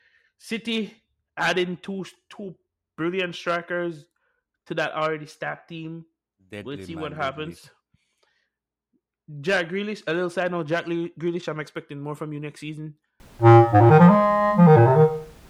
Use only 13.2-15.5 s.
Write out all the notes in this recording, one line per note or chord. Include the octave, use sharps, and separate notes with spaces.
A#2
G#2
A#2
D#3
F3
G#3
F3
D#3
A#2
C3
D#3